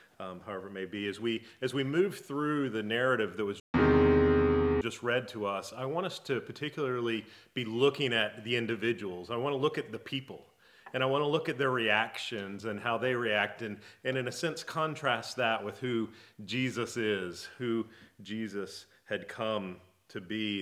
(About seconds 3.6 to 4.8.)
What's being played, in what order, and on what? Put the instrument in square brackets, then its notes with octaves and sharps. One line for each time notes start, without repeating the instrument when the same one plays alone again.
[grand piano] E2 C3 D#3 G#3